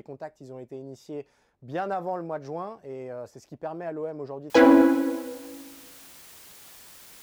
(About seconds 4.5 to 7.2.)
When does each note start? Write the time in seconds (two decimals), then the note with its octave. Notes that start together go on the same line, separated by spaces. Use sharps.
4.55 C4 C#4 E4 B4 G#5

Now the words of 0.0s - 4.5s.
contacts, ils ont été initiés bien avant le mois de juin, et euh, c'est ce qui permet à l'OM aujourd'hui